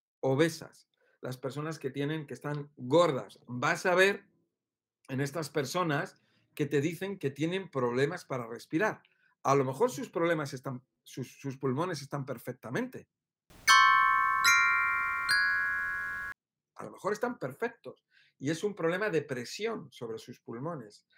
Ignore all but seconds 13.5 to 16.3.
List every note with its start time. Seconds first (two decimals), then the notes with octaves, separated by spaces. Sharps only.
13.68 C6 C#6 E6 G6 A6 C#7
14.45 F6 A#6 C7 D7
15.29 F#6 G#6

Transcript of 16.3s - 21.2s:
A lo mejor están perfectos. Y es un problema de presión sobre sus pulmones.